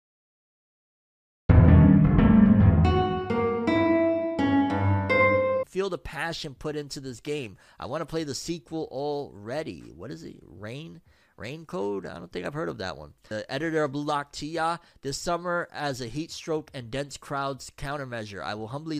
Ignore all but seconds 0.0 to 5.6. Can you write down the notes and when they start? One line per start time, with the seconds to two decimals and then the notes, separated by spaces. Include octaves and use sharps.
1.49 E2 B2
1.67 D#3 G3 C#4 D4
2.04 F1
2.18 G3 A3 A#3 C4
2.45 G#2
2.60 E2 D#3
2.85 F#4
3.30 A#3
3.67 E4
4.39 C#4
4.70 G2
5.09 C5